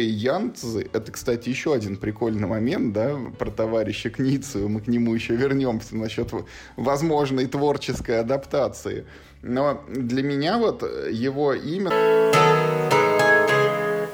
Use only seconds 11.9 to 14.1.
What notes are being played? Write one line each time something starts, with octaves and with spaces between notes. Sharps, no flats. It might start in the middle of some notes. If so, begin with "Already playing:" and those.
Already playing: E3 A3 C#4
D#3 F#3 B3 A4
A2 E3 G#3 D#4 B4
G#4
C#3 E3 G#3 G#4